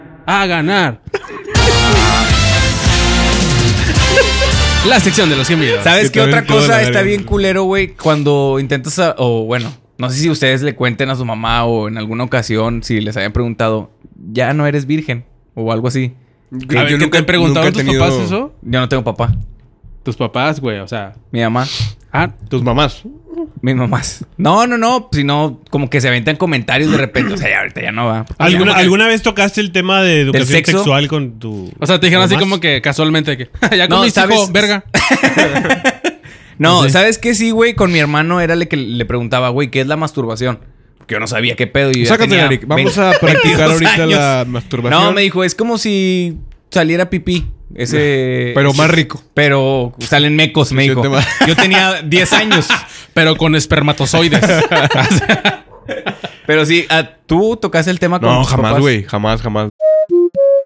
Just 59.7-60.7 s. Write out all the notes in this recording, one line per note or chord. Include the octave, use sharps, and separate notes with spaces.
D#5
F4
C#5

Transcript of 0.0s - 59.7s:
a ganar. La sección de los gemidos. ¿Sabes qué otra cosa está bien culero, güey? Cuando intentas, a- o bueno, no sé si ustedes le cuenten a su mamá o en alguna ocasión, si les habían preguntado, ya no eres virgen o algo así. A ver, ¿qué te han preguntado nunca he tus tenido- papás eso? Yo no tengo papá. Tus papás, güey, o sea. Mi mamá, Ah, Tus mamás. mis mamás. No, no, no, sino como que se aventan comentarios de repente. O sea, ya ahorita ya no va. ¿Alguna, ¿Alguna vez tocaste el tema de educación sexo? sexual con tu. o sea, te dijeron así como que casualmente que ya No, comiste, ¿sabes? hijo, verga. No, Sí. ¿sabes qué? Sí, güey, con mi hermano era el que le preguntaba, güey, ¿qué es la masturbación? Porque yo no sabía qué pedo. Y Sácate, tenía Eric. Vamos 20 a practicar 22 ahorita años. la masturbación. No, me dijo, es como si saliera pipí. Ese. Pero más rico. Pero salen mecos, me dijo. Yo tenía 10 años. Pero con espermatozoides. Pero sí, ah, ¿tú tocaste el tema con No, tus jamás, güey. Jamás, jamás.